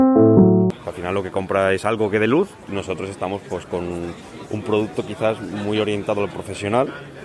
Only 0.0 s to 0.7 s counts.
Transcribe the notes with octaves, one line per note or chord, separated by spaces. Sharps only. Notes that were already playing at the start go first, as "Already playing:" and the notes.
Already playing: C4
A2
F#3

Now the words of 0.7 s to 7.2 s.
Al final lo que compra es algo que de luz, nosotros estamos pues con un producto quizás muy orientado al profesional